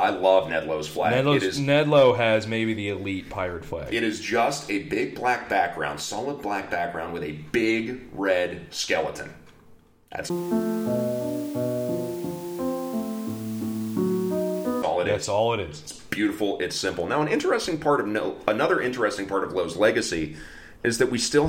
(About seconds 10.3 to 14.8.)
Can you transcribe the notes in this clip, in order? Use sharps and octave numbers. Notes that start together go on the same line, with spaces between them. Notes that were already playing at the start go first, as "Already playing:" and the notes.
Already playing: F3
A3
B2
D4
B2
F3
F3
C4
A3
A2
A2
F#3
D#4
B3